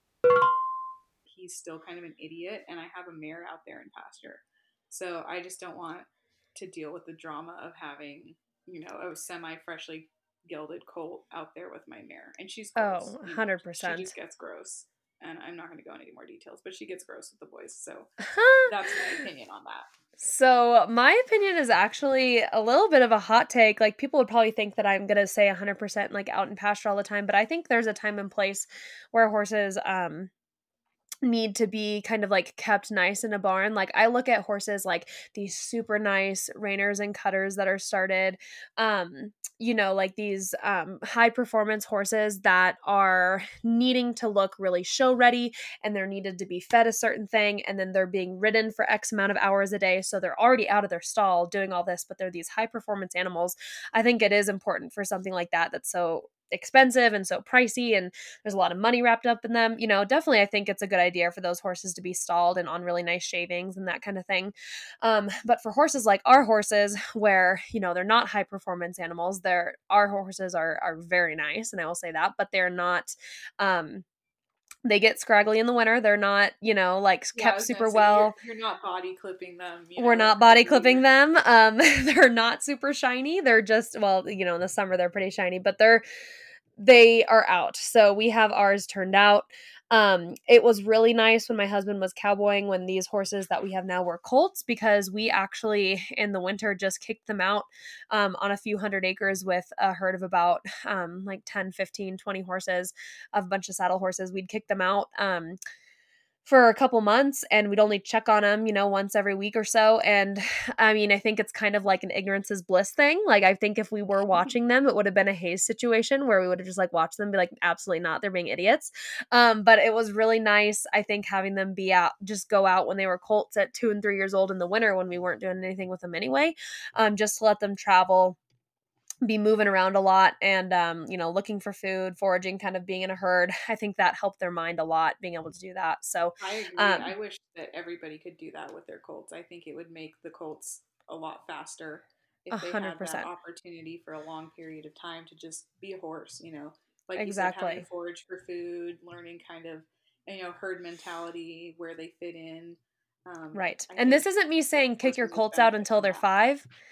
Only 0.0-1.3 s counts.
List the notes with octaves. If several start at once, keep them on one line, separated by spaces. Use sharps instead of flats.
B4
C#6
F6
C6